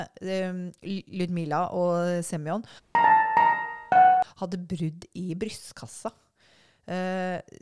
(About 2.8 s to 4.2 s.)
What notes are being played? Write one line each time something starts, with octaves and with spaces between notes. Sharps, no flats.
A#5
A5
A#5
F#5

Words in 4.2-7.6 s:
hadde brudd i brystkassa. Eh,